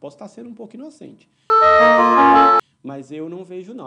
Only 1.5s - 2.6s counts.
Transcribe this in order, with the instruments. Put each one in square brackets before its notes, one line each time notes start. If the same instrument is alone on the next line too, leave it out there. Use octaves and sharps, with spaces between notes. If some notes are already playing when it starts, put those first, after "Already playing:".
Already playing: [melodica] A4
D#5
A#3
F4
C#4
A4